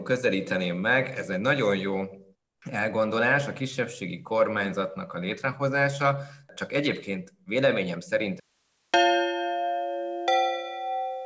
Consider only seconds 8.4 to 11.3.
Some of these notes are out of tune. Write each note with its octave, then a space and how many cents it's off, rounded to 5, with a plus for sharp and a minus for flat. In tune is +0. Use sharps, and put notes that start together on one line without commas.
F4 -20 C#5 +10 F5 +0
C5 +0 G5 -45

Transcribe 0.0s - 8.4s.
közelíteném meg, ez egy nagyon jó elgondolás, a kisebbségi kormányzatnak a létrehozása, csak egyébként véleményem szerint